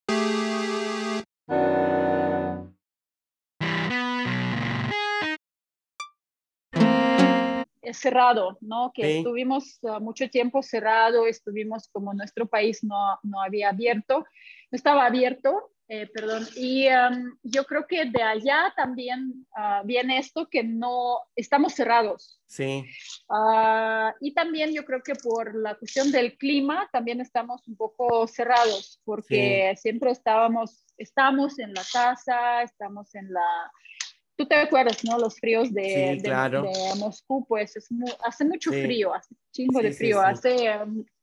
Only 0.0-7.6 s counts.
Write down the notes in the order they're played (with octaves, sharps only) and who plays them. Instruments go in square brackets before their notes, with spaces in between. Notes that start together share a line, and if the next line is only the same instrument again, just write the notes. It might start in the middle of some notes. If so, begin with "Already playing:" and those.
[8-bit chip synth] A3 G4 G#4
[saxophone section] F#2 D#3 F#3 B3 D4 E4
[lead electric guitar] E3 G3
B3
B2 F#3
C#2 A#2
G#4
D#4
[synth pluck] D6
[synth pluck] E3 A3 [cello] A#3 C4
[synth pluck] F#3 C#4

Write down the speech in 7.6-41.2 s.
cerrado, ¿no? Que Sí. estuvimos uh, mucho tiempo cerrado, estuvimos como nuestro país no, no había abierto, no estaba abierto, eh, perdón, y um, yo creo que de allá también uh, viene esto que no estamos cerrados. Sí, Ah, y también yo creo que por la cuestión del clima también estamos un poco cerrados, porque siempre estábamos, estamos en la casa, estamos en la... Tú te acuerdas, ¿no? Los fríos de, Sí, de- claro. de Moscú, pues es hace mucho Sí. frío, hace chingo Sí, de frío, hace um,